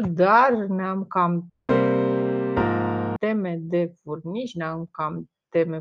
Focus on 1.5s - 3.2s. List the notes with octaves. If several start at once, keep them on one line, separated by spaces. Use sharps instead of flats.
C3 G3 A#3 C5
G#2 F3 A#3 A#4